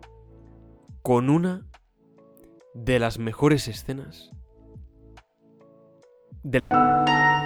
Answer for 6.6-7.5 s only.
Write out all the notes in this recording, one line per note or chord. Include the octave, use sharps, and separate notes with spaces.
D3 B3 D#4 F#5 E6
A#5